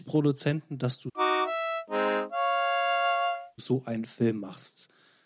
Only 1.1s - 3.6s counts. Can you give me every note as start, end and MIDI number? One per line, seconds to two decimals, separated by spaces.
1.18 1.44 63
1.18 1.44 66
1.18 1.44 86
1.46 1.79 76
1.90 2.21 56
1.90 2.21 60
1.90 2.21 63
2.32 3.45 73
2.32 3.45 77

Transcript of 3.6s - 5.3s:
so einen Film machst.